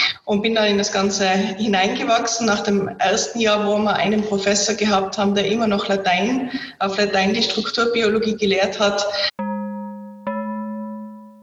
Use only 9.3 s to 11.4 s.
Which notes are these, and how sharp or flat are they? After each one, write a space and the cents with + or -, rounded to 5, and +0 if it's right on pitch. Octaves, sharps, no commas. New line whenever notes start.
G#3 -30
G#3 +45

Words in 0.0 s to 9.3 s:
und bin dann in das Ganze hineingewachsen. Nach dem ersten Jahr, wo wir einen Professor gehabt haben, der immer noch Latein, auf Latein die Strukturbiologie gelehrt hat,